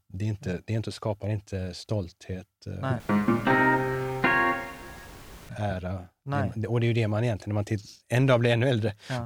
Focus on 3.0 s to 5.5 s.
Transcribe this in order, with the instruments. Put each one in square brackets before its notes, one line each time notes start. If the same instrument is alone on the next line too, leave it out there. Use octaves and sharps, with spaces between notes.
[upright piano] G#2
A#2
[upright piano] C3 [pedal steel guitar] C4 D#4 A#4
[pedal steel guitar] C4 F4 A#4 C#5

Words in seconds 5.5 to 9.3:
ära. Nej. Det, och det är ju det man egentligen, när man titt, en dag blir ännu äldre Ja.